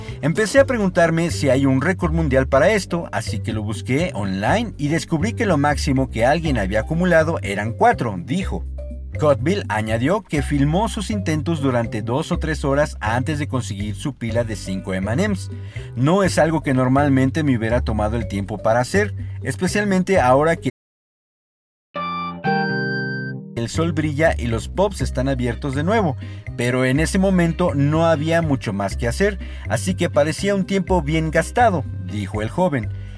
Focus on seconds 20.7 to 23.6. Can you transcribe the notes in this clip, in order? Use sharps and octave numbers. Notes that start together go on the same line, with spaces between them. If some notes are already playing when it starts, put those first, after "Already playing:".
F2 D5 D6
D#3 G3 A3 A#4 G5 G6
C3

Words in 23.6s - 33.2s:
el sol brilla y los pops están abiertos de nuevo, pero en ese momento no había mucho más que hacer, así que parecía un tiempo bien gastado, dijo el joven.